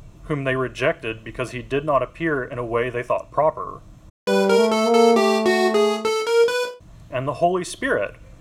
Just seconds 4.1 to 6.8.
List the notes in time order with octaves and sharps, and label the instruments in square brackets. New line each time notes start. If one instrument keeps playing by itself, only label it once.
[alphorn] G3 [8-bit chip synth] B4
[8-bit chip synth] A#4
[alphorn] A3
[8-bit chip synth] A4
[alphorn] A#3
[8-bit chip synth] A4
[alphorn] A3 [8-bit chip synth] G4
[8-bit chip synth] F#4
G#4
A4
A#4
B4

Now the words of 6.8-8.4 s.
and the Holy Spirit,